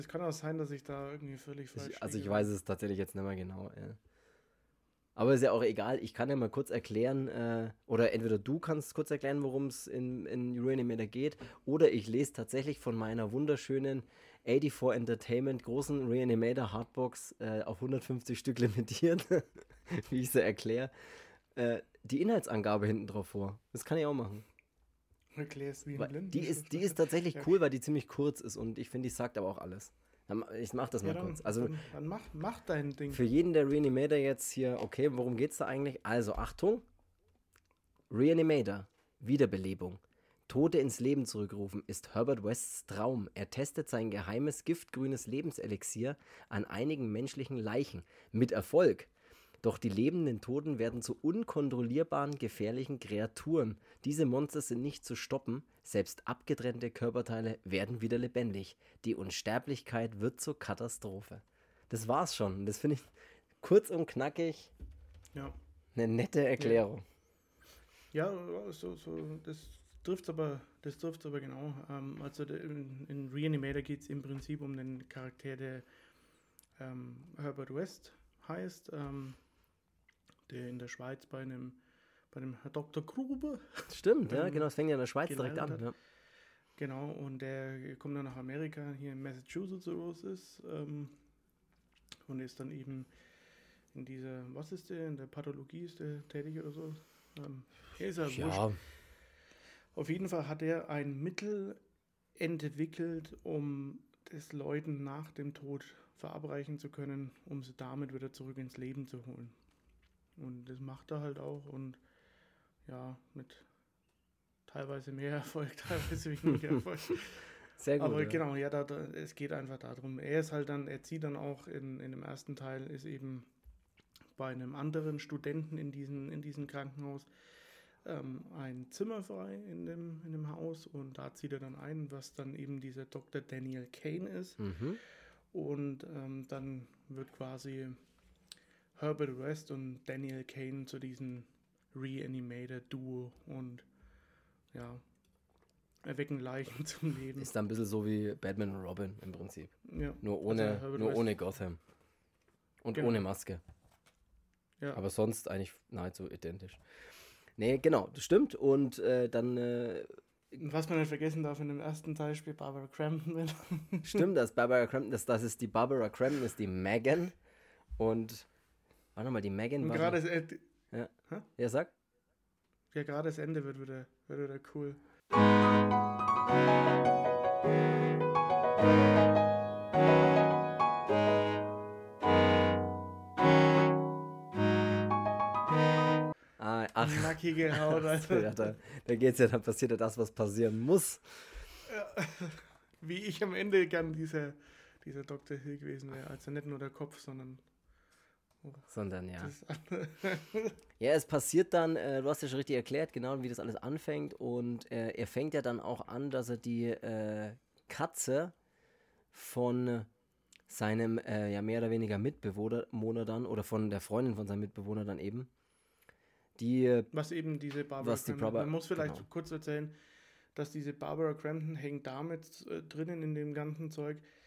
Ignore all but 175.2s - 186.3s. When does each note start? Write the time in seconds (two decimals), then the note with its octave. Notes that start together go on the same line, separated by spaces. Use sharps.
175.33 G#2 G#3 B3 D#4 G#5 C#6
175.62 B5 D#6
175.91 F#5 B5
176.19 D#6
176.28 C#6
176.36 B5 D#6
176.48 C#3 F#3 B3 D#4 F#5 B5
176.67 D#5 G#5
176.86 B4 D#5
177.05 C#5 F#5
177.24 B4 D#5
177.43 C#5 F#5
177.63 D#3 F#3 B3 G#4 C#5
177.91 G#4
178.20 B4
178.35 G#5 C#6
178.49 C#5 F#5
178.63 B4 D#5
178.78 G#2 D#3 B3 D#4 B4 D#5
178.89 D#5
178.97 C#5 F#5
179.16 D#5 G#5
179.35 D#5 G#5
179.93 D#3 F#3 C#4 C#5 F#5
180.07 B4 D#5
180.22 C#5 F#5
180.36 D#5 G#5
180.50 F#5 B5
180.80 G#5 C#6
181.08 G#2 G#3 D#4 G#4 C#5
181.27 B4 D#5
182.23 F#2 D#3 G#3 B3 F#5 B5
183.38 D#3 F#3 C#4 F#5 B5
184.54 G#2 F#3 D#4
185.10 G#5 C#6
185.25 D#5 G#5
185.39 G#5 C#6
185.54 B5 D#6
185.68 D#3 B3 D#4 B5 D#6
185.97 B5 D#6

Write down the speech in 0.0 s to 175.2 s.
Es kann auch sein, dass ich da irgendwie völlig falsch ich, Also ich weiß es tatsächlich jetzt nicht mehr genau, ja. Aber ist ja auch egal, ich kann ja mal kurz erklären, äh, oder entweder du kannst kurz erklären, worum es in, in Uranimator geht, oder ich lese tatsächlich von meiner wunderschönen 84 Entertainment großen Reanimator Hardbox äh, auf 150 Stück limitiert, wie ich sie erkläre, äh, die Inhaltsangabe hinten drauf vor. Das kann ich auch machen. Erklärst wie ein Blinden. Die ist, die ist tatsächlich cool, weil die ziemlich kurz ist und ich finde, die sagt aber auch alles. Ich mach das mal Ja, dann, kurz. Also dann, dann mach, mach dein Ding. für jeden der Reanimator jetzt hier, okay, worum geht's da eigentlich? Also Achtung, Reanimator, Wiederbelebung. Tote ins Leben zurückrufen ist Herbert Wests Traum. Er testet sein geheimes giftgrünes Lebenselixier an einigen menschlichen Leichen. Mit Erfolg. Doch die lebenden Toten werden zu unkontrollierbaren, gefährlichen Kreaturen. Diese Monster sind nicht zu stoppen. Selbst abgetrennte Körperteile werden wieder lebendig. Die Unsterblichkeit wird zur Katastrophe. Das war's schon. Das finde ich kurz und knackig Ja. eine nette Erklärung. Ja, so, so, das trifft aber, das trifft's aber genau. Ähm, also in, in Reanimator geht es im Prinzip um den Charakter, der ähm, Herbert West heißt, ähm, der in der Schweiz bei einem, bei einem Herr Dr. Grube, Stimmt, ja, Ähm, genau. Das fängt ja in der Schweiz direkt an. Ja. genau, und der kommt dann nach Amerika, hier in Massachusetts oder was ist, ähm, und ist dann eben in dieser, was ist der, in der Pathologie ist der tätig oder so? Ähm, ist ja wurscht. ja, Auf jeden Fall hat er ein Mittel entwickelt, um es Leuten nach dem Tod verabreichen zu können, um sie damit wieder zurück ins Leben zu holen. Und das macht er halt auch und ja, mit teilweise mehr Erfolg, teilweise weniger Erfolg. sehr gut. Aber ja. genau, ja, da, da, es geht einfach darum. Er ist halt dann, er zieht dann auch in, in dem ersten Teil, ist eben bei einem anderen Studenten in diesem in diesem Krankenhaus ähm, ein Zimmer frei in dem, in dem Haus und da zieht er dann ein, was dann eben dieser Dr. Daniel Kane ist. Mhm. Und ähm, dann wird quasi Herbert West und Daniel Kane zu diesem Reanimator-Duo und ja, erwecken Leichen zum Leben. Ist dann ein bisschen so wie Batman und Robin im Prinzip. Ja. Nur ohne, Also nur West- ohne Gotham. Und Genau. ohne Maske. Ja. Aber sonst eigentlich nahezu identisch. Nee, genau, das stimmt. Und äh, dann äh, Was man nicht vergessen darf, in dem ersten Teil spielt Barbara Crampton mit. stimmt das, Barbara Crampton, das, das ist die Barbara Crampton, ist die Megan. Und, warte mal, die Megan war. gerade das, Ende- ja. Hä? ja, sag. ja, gerade das Ende wird wieder, wird wieder cool.